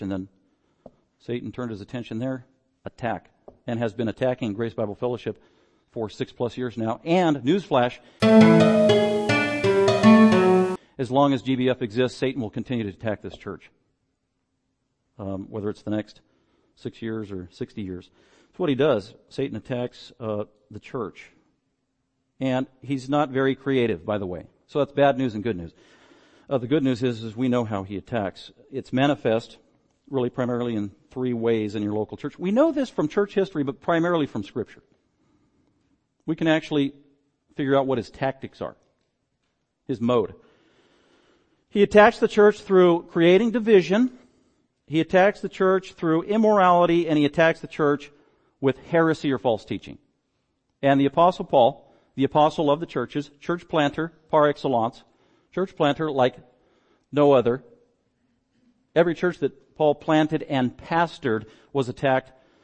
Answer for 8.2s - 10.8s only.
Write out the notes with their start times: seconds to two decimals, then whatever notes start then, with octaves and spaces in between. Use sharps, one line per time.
8.22 A3
8.41 E3
8.60 D#5
8.89 G#4
9.29 D4
9.64 G3
9.88 D#5
10.03 A3
10.32 F#3